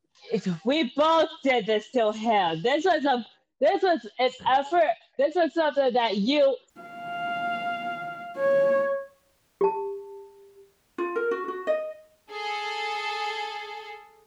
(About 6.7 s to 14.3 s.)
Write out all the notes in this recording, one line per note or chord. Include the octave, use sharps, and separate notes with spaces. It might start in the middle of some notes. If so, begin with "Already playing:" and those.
F5
C#5
G4 A5
F4
A#4
F#4
F#4
D#5
G#4 A4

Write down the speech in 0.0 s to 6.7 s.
It's- We both did this to him. This was a this was an effort. This was something that you